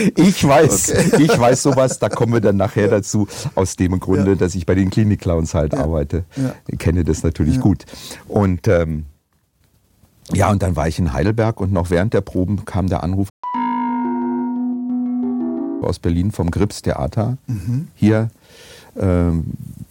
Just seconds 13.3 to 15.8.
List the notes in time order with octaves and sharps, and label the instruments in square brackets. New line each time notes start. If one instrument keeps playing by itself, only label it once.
[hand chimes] B5
B3 A#5
B3
B3
F4
B3
B3
B3
B3
B3
B3
G4
E4
C#4